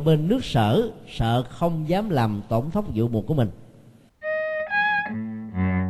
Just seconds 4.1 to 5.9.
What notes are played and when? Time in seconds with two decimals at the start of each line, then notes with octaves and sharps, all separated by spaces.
4.24 D#5
4.70 G#5
5.09 A2
5.53 F#2